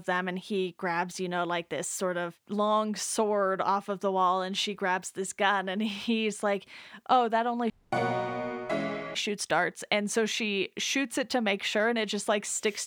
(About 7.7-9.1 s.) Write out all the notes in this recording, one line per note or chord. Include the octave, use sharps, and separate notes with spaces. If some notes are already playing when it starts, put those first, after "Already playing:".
B2 F#3 A#3 F#5
E3 G#3 C#4 E5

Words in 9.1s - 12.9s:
shoots darts. And so she shoots it to make sure and it just like sticks